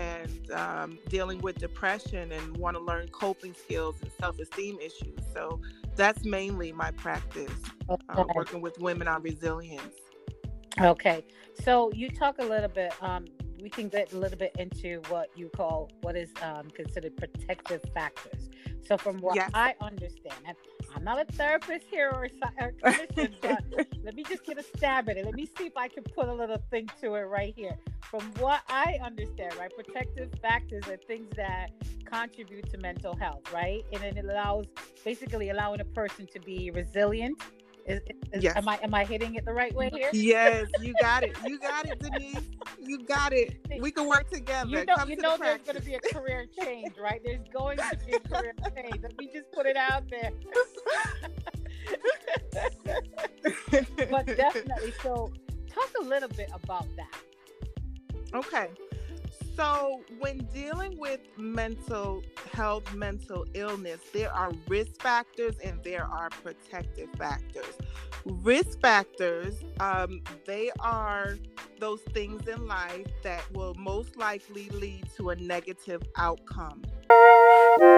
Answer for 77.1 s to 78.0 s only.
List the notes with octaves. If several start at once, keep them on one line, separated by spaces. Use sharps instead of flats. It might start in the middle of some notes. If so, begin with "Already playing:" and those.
Already playing: A#4 F5 A#5
F4 C5 D#5 G5